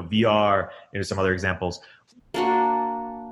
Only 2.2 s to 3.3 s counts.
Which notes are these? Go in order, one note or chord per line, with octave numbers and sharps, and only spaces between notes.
A#3 D4 F#4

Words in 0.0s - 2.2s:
VR, know, some other examples?